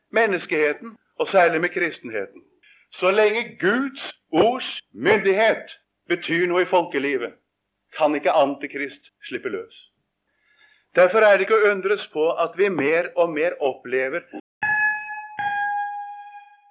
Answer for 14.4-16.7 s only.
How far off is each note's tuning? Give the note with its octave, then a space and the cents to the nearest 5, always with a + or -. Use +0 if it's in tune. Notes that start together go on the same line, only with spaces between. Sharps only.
G#5 +40
G#5 -25